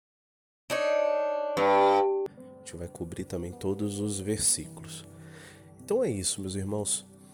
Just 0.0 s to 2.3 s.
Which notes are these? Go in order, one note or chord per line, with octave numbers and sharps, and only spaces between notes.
D4 D#4 C#5
G2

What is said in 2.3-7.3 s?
A gente vai cobrir também todos os versículos. Então é isso, meus irmãos.